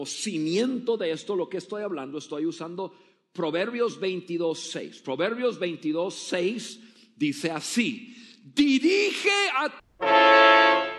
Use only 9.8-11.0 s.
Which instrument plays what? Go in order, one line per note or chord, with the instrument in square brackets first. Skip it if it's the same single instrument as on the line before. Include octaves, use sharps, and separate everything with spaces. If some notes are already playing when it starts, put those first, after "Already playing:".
[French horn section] C#3 F3 E4 A4 C#5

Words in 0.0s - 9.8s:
cimiento de esto, lo que estoy hablando, estoy usando Proverbios 22, 6. Proverbios 22, 6 dice así, dirige a